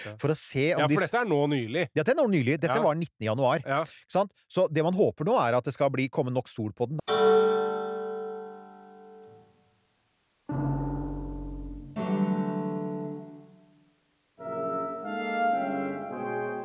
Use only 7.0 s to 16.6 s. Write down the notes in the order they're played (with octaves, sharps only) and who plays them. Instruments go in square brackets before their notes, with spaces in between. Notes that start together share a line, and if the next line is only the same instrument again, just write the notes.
[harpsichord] D3 G3 A3 D6
[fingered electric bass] F#1 C#3 D4
[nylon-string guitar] D3 E3 F#3 G3 A3
[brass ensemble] A#1 F#2 C#3 A#4 E5
G#3 A#3 D#4 A4 F5
G1 G#3 C#4 E5 F5 G5
B2 G#3 G#4 C5 C#5 G5